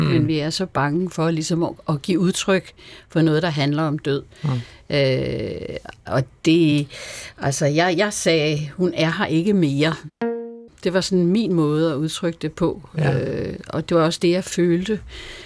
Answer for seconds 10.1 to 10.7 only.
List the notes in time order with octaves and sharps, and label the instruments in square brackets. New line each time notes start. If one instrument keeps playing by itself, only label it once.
[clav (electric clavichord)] A#3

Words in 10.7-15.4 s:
Det var sådan min måde at udtrykke det på, ja. øh, og det var også det, jeg følte.